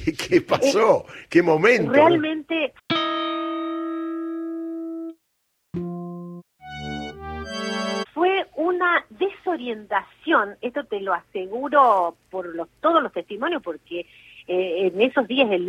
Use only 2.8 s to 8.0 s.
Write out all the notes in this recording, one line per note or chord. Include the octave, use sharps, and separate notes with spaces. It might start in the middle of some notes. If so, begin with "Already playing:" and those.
E4 D#5
F3 F4
D2 F#5
D#2 G4
G3 A3 C#5 E5 G6